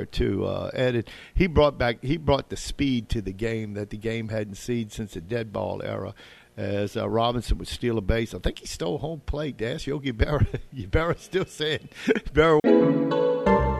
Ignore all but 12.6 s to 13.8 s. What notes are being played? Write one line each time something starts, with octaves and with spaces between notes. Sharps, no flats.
A#3 C4 C#4 E4 G#4 B4
D3 E3 C#4
A4 B4 C#5
A#1 G3 A#4 D5 A5 C6
C2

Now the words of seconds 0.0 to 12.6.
too. Uh, added, he brought back, he brought the speed to the game that the game hadn't seen since the dead ball era as uh, Robinson would steal a base. I think he stole home plate. Ask Yogi Berra, Berra still saying Berra